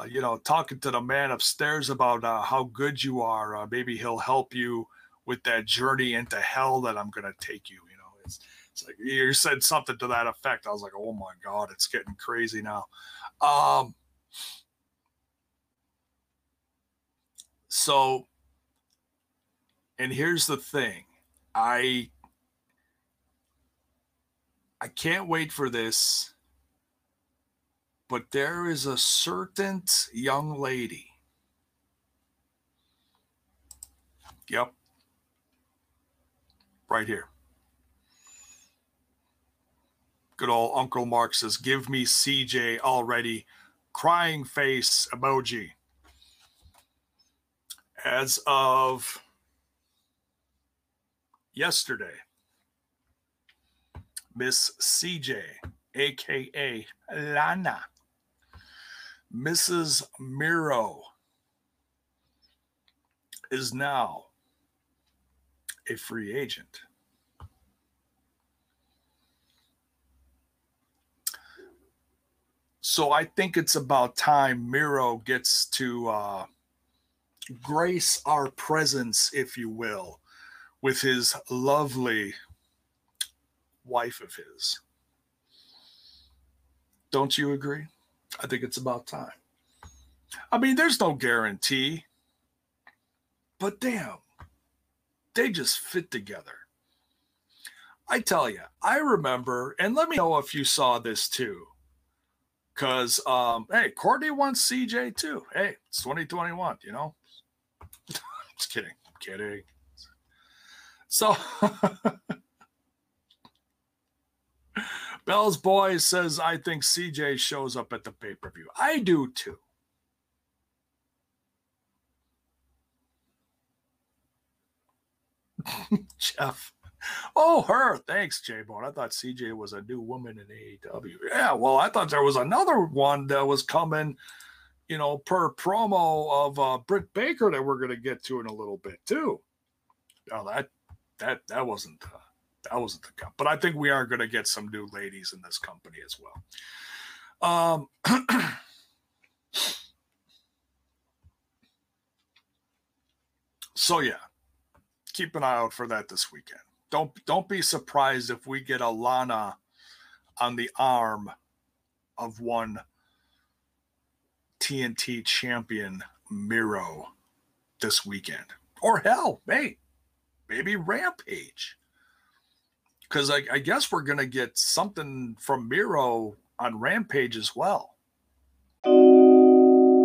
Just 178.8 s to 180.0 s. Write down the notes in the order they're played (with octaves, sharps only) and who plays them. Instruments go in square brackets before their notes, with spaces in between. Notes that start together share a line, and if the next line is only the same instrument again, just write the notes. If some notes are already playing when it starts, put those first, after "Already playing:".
[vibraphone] C4 D#4 F#4 D5 D#5 F#5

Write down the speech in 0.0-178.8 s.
you know, talking to the man upstairs about uh, how good you are, uh, maybe he'll help you with that journey into hell that I'm going to take you." It's like you said something to that effect. I was like, oh my God, it's getting crazy now. Um, so And here's the thing. I I can't wait for this. But there is a certain young lady. Yep. Right here. Good old Uncle Mark says, Give me CJ already. Crying face emoji. As of yesterday, Miss CJ, aka Lana, Mrs. Miro, is now a free agent. So I think it's about time Miro gets to uh, grace our presence, if you will, with his lovely wife of his. Don't you agree? I think it's about time. I mean, there's no guarantee, but damn, they just fit together. I tell you, I remember, and let me know if you saw this too. Because, um, hey, Courtney wants CJ too. Hey, it's 2021, you know? Just kidding. Kidding. So, Bell's boy says, I think CJ shows up at the pay per view. I do too. Jeff. Oh, her. Thanks, J Bone. I thought CJ was a new woman in AEW. Yeah, well, I thought there was another one that was coming, you know, per promo of uh, Britt Baker that we're going to get to in a little bit too. Now that that that wasn't uh, that wasn't the cup, but I think we are going to get some new ladies in this company as well. Um. so yeah, keep an eye out for that this weekend. Don't don't be surprised if we get a Lana on the arm of one TNT champion Miro this weekend. Or hell, hey, maybe Rampage. Because I, I guess we're gonna get something from Miro on Rampage as well.